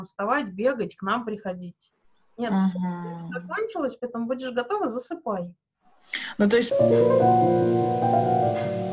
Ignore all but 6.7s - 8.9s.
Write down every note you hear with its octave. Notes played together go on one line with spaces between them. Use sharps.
C#5
A#2 D5
A#4
F3 B4
C5
A#2 F#5
F3
A#2
F3
A#2 G5
F5
F3 F#5
A2 D5
F#3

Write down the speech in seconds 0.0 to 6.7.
вставать, бегать, к нам приходить. Нет, uh-huh. закончилось, поэтому будешь готова, засыпай. Ну, то есть,